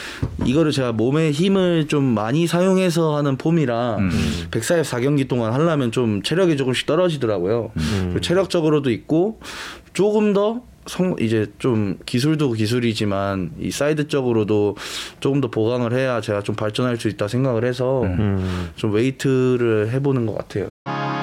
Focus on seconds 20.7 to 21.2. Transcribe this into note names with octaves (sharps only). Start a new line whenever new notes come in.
C#3 F3 G#3 D#4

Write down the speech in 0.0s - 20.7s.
이거를 제가 몸의 힘을 좀 많이 사용해서 하는 폼이라 음. 144경기 동안 하려면 좀 체력이 조금씩 떨어지더라고요. 그리고 체력적으로도 있고 조금 더 성, 이제 좀 기술도 기술이지만 이 사이즈 쪽으로도 조금 더 보강을 해야 제가 좀 발전할 수 있다 생각을 해서 음. 좀 웨이트를 해보는 것 같아요.